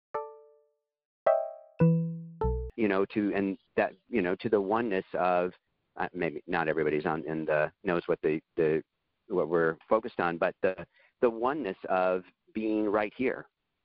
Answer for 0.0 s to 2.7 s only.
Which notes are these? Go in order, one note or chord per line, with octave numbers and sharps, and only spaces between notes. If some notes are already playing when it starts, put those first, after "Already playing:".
A4 D5
C#5 D#5 E5 G5
E3 B4 E7
B1 A4